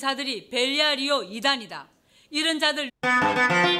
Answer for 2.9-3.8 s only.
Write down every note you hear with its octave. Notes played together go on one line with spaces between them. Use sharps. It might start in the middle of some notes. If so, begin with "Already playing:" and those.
B3
G2
B3
F3
F4